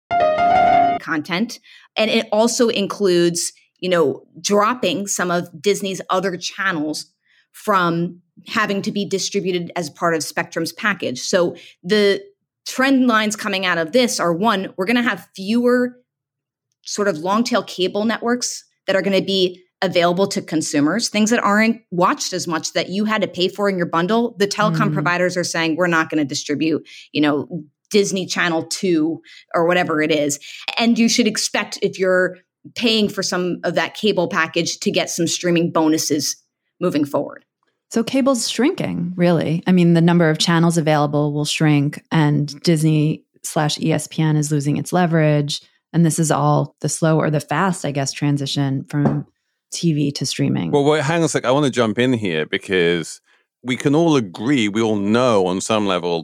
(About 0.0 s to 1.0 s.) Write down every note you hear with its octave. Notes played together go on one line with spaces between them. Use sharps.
F5
D#5
F5
F#5
F5
F#5
F5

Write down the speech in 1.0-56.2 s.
content. And it also includes you know, dropping some of Disney's other channels from having to be distributed as part of Spectrum's package. So the trend lines coming out of this are one, we're going to have fewer sort of long tail cable networks that are going to be available to consumers, things that aren't watched as much that you had to pay for in your bundle. The telecom Mm. providers are saying we're not going to distribute, you know, Disney Channel 2 or whatever it is. And you should expect if you're paying for some of that cable package to get some streaming bonuses moving forward. So cable's shrinking, really. I mean, the number of channels available will shrink, and Disney slash ESPN is losing its leverage. And this is all the slow or the fast, I guess, transition from TV to streaming. Well, wait, hang on a sec. I want to jump in here because we can all agree, we all know on some level